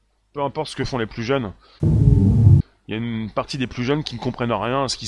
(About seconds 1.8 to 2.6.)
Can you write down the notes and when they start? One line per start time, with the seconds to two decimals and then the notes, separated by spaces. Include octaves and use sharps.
1.83 D#2 A2 D#3
1.99 A#1 C#3
2.11 G2 G3
2.26 C#2 A2 A#3
2.43 F#2 C#3 E3 C4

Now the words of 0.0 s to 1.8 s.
Peu importe ce que font les plus jeunes,